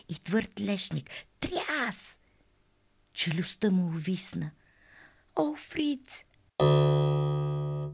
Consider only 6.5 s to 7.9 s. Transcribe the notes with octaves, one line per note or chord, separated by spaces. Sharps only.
D2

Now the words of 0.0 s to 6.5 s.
и твърд лешник. Тряс! Челюстта му увисна. О, Фриц,